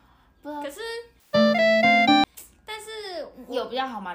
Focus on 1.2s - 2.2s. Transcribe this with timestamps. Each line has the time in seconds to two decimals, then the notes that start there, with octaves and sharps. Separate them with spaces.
1.34 A3 D5
1.54 F5
1.58 E5
1.83 C4 F5
2.07 D4 G5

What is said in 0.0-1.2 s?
不知道。可是，